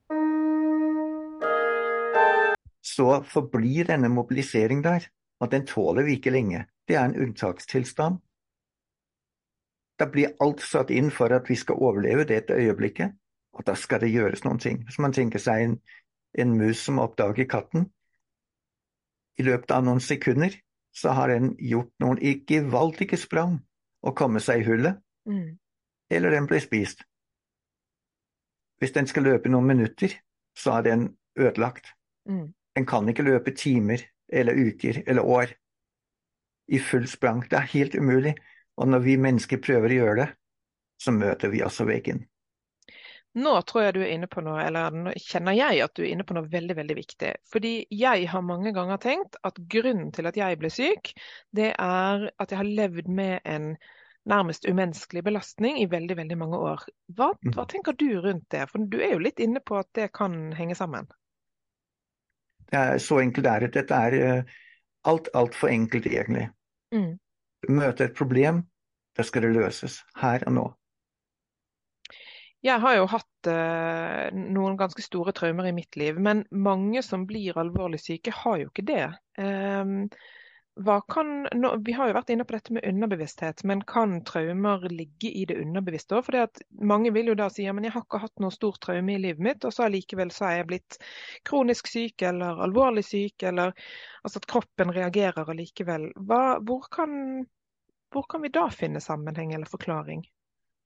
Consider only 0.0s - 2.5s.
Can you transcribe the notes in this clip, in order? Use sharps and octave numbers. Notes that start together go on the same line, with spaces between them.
D#4
A#3 G#4 D#5 F5
G#3 G#4 A4 G5 A5